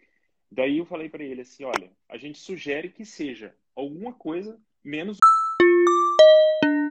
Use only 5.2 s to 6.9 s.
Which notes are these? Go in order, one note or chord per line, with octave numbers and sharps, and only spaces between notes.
E6
F4
D6
D#5
D4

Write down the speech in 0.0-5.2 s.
Daí eu falei para ele assim: olha, a gente sugere que seja alguma coisa menos